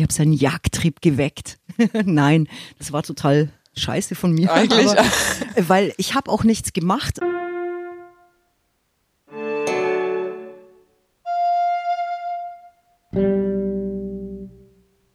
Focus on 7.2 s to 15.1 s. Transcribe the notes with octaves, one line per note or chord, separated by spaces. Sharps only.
F4
D3 A3 A5
F#3
F5
B1 G3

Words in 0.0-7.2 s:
Ich habe seinen Jagdtrieb geweckt. Nein, das war total scheiße von mir. Eigentlich. Aber, äh, weil ich habe auch nichts gemacht.